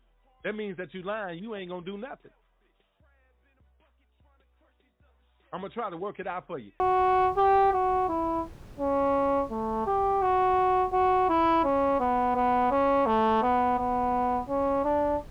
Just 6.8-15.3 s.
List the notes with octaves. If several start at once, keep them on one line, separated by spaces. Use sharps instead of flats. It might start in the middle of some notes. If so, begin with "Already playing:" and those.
Already playing: F#4
G4
F#4
E4
C#4
A3
G4
F#4
F#4
E4
C#4
B3
B3
C#4
A3
B3
B3
C#4
D4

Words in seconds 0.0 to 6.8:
That means that you lying. You ain't going to do nothing. I'm going to try to work it out for you.